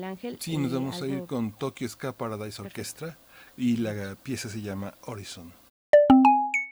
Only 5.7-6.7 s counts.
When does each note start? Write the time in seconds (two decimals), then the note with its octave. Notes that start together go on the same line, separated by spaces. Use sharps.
5.93 D5
6.10 C4
6.25 G#5
6.54 C#7